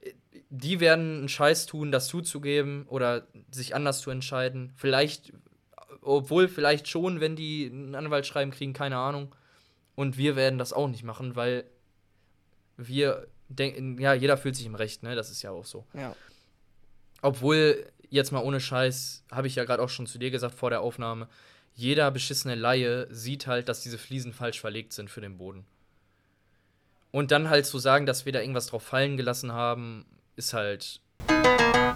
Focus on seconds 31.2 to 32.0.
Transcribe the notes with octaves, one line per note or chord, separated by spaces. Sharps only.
B2 D#4
B2 B3
B2 A#3
B2 B3